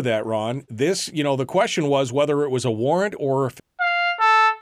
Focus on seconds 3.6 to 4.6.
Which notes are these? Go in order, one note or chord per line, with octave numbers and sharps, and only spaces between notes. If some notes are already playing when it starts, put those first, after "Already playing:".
F5
A4